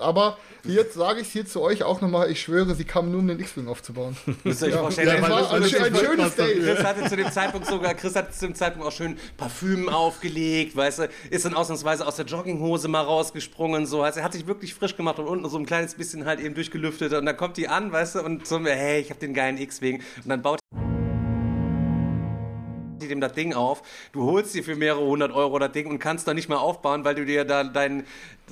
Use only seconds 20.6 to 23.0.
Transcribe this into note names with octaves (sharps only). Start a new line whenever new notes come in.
A#1 D#2 A2 E3 A#3 C#4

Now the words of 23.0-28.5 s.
die dem das Ding auf, du holst dir für mehrere hundert Euro das Ding und kannst da nicht mal aufbauen, weil du dir da dein,